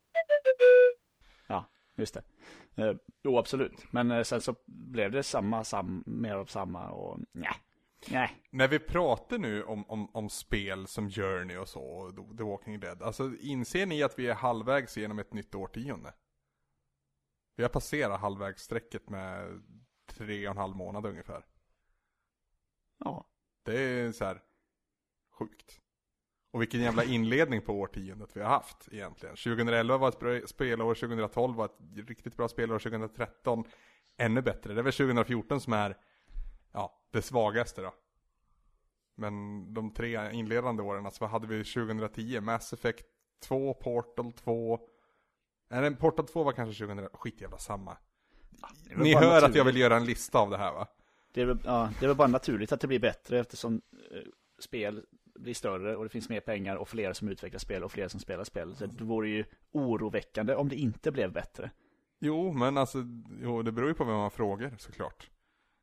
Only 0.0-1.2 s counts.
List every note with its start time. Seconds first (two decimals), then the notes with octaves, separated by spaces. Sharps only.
0.15 E5
0.29 D5
0.45 C5
0.59 B4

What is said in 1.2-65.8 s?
Ja, just det. Eh, jo, absolut. Men eh, sen så blev det samma, sam, mer av samma och nej. Nej. När vi pratar nu om, om, om spel som Journey och så, och The Walking Dead, alltså inser ni att vi är halvvägs genom ett nytt årtionde? Vi har passerat halvvägsstrecket med tre och en halv månad ungefär. Ja. Det är så här sjukt. Och vilken jävla inledning på årtiondet vi har haft egentligen. 2011 var ett bra spelår, 2012 var ett riktigt bra spelår, 2013 ännu bättre. Det är väl 2014 som är, ja, det svagaste då. Men de tre inledande åren, alltså vad hade vi 2010? Mass Effect 2, Portal 2. Nej, Portal 2 var kanske 2000, skit jävla samma. väl Ni hör att jag naturligt. vill göra en lista av det här va? Det är, väl, ja, det är väl bara naturligt att det blir bättre eftersom eh, spel blir större och det finns mer pengar och fler som utvecklar spel och fler som spelar spel. Så det vore ju oroväckande om det inte blev bättre. Jo, men alltså, jo, det beror ju på vem man frågar såklart.